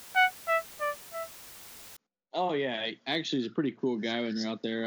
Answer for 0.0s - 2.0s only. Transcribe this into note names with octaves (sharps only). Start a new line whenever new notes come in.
F#5
E5
D5
E5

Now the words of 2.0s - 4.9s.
Oh yeah, actually, he's a pretty cool guy when you're out there.